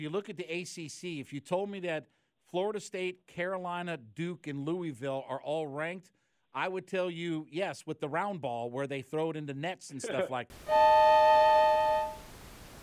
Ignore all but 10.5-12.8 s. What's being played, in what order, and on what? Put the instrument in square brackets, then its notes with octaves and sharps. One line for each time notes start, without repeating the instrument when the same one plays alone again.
[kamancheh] D#5 A5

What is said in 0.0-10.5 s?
you look at the ACC, if you told me that Florida State, Carolina, Duke, and Louisville are all ranked, I would tell you yes, with the round ball where they throw it into nets and stuff like